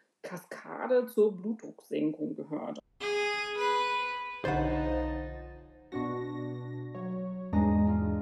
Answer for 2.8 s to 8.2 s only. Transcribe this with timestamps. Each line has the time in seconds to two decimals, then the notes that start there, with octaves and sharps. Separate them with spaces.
3.00 G#4
3.58 B4
4.45 B1 D3 F3 D#4 C5 C#5 F#5 A6
5.92 B2 D4 F#4 C#6 A#6
6.95 F#3 C#5
7.53 E2 G#2 G#3 D4 D#5 A#5
7.87 F4